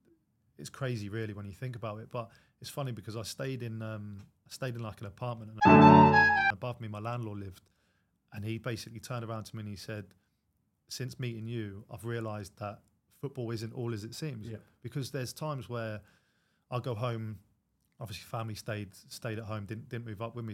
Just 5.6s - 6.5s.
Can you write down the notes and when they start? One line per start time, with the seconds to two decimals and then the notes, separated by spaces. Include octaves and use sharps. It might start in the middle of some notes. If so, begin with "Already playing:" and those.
5.61 G#5
5.65 F#2 D3 F#3 A3 A5
5.80 A5
5.89 A#5
6.03 A5
6.12 G#5
6.35 G5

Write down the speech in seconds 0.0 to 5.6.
it's crazy really when you think about it. But it's funny because I stayed in um, I stayed in like an apartment and